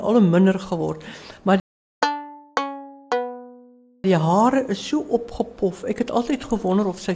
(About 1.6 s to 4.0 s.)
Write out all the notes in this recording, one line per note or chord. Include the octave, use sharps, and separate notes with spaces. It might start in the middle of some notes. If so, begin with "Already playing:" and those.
D4
C#4
B3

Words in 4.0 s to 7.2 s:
die hare is so opgepof. Ek het altyd gewonder of sy